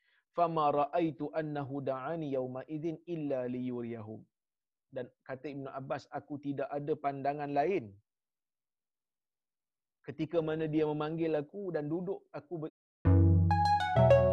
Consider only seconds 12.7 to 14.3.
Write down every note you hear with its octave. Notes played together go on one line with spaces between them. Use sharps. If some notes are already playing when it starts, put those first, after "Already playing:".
F#2 E3
G#5
G#5
F#5
E2 B2 F#3 E5
C#5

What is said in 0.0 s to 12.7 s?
Fama ra'aitu annahu da'ani yauma idzin illa liyuriyahum dan kata Ibn Abbas aku tidak ada pandangan lain ketika mana dia memanggil aku dan duduk aku